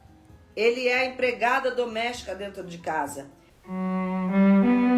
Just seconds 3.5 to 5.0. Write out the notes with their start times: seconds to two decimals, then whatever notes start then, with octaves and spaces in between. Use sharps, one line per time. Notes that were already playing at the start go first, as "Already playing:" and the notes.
3.67 F#3
4.32 G3
4.65 B3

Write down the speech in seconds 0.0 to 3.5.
Ele é a empregada doméstica dentro de casa.